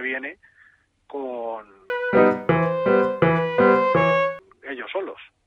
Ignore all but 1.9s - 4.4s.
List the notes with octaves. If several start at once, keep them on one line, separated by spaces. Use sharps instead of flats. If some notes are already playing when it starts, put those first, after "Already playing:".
Already playing: B4
G3 B3 D#4
E3 C5
G3 B3
E3 B4
G3 B3 C5
E3 C#5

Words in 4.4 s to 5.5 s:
ellos solos